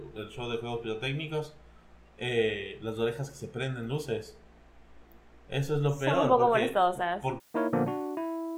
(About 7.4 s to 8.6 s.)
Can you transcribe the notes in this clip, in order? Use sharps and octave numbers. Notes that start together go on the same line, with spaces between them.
A#3 D#4 E4 A#4 C#5
A#2 D3 F3 A#3 B3
D4 F#4
E4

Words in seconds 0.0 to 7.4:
el show de juegos pirotécnicos, eh, las orejas que se prenden luces. Eso es lo peor. Son un poco molestosas.